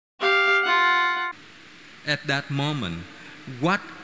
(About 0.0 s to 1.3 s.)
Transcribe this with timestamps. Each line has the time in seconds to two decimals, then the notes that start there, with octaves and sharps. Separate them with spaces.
0.20 G4 F5
0.64 F4 F#5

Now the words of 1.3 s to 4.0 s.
at that moment. What